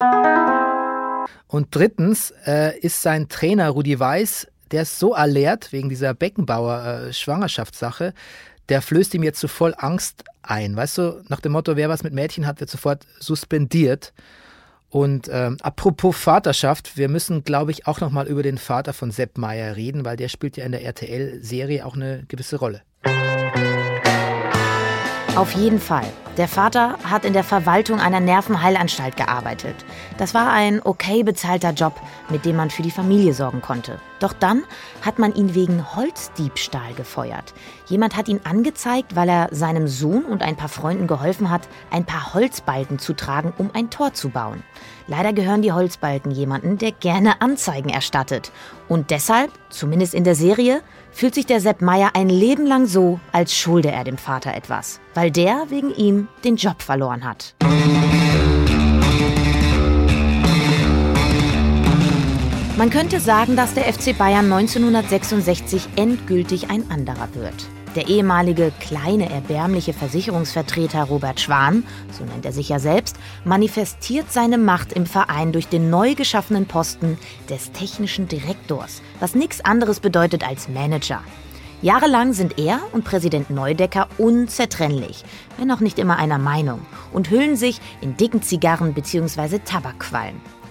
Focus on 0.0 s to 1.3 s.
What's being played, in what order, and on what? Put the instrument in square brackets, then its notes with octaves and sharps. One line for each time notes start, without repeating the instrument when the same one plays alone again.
[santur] B3
G#4
D#4
E4
C4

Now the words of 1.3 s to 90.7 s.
Und drittens äh, ist sein Trainer Rudi Weiß der ist so alert wegen dieser Beckenbauer-Schwangerschaftssache, äh, der flößt ihm jetzt so voll Angst ein. Weißt du, nach dem Motto, wer was mit Mädchen hat, wird sofort suspendiert. Und ähm, apropos Vaterschaft, wir müssen, glaube ich, auch nochmal über den Vater von Sepp Meyer reden, weil der spielt ja in der RTL-Serie auch eine gewisse Rolle. Auf jeden Fall. Der Vater hat in der Verwaltung einer Nervenheilanstalt gearbeitet. Das war ein okay bezahlter Job, mit dem man für die Familie sorgen konnte. Doch dann hat man ihn wegen Holzdiebstahl gefeuert. Jemand hat ihn angezeigt, weil er seinem Sohn und ein paar Freunden geholfen hat, ein paar Holzbalken zu tragen, um ein Tor zu bauen. Leider gehören die Holzbalken jemanden, der gerne Anzeigen erstattet. Und deshalb, zumindest in der Serie, fühlt sich der Sepp Meier ein Leben lang so, als schulde er dem Vater etwas, weil der wegen ihm den Job verloren hat. Man könnte sagen, dass der FC Bayern 1966 endgültig ein anderer wird. Der ehemalige kleine erbärmliche Versicherungsvertreter Robert Schwan, so nennt er sich ja selbst, manifestiert seine Macht im Verein durch den neu geschaffenen Posten des technischen Direktors, was nichts anderes bedeutet als Manager. Jahrelang sind er und Präsident Neudecker unzertrennlich, wenn auch nicht immer einer Meinung, und hüllen sich in dicken Zigarren bzw. Tabakqualm.